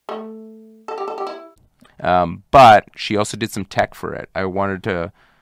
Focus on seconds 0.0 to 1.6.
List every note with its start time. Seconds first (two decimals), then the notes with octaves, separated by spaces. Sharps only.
0.09 A3
0.88 A4
0.98 G4
1.08 A4
1.18 G4
1.27 E4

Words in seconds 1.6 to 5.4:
um, but she also did some tech for it. I wanted to,